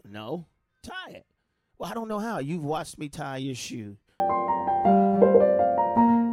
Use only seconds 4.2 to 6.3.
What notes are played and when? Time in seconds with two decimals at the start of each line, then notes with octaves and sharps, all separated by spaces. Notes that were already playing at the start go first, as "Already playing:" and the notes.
Already playing: D5 G5
4.29 C6
4.48 A#5
4.67 G5
4.85 G3 F5
5.22 C5
5.35 C5
5.40 D5
5.59 F5
5.78 A#5
5.96 A#3 A#5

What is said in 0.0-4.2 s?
No. Tie it. Well, I don't know how. You've watched me tie your shoe